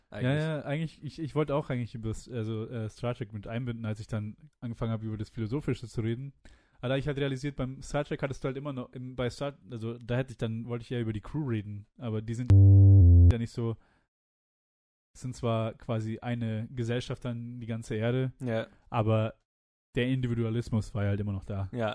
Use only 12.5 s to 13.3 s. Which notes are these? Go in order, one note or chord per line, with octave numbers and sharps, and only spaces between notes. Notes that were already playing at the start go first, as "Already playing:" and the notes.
Already playing: G2
F2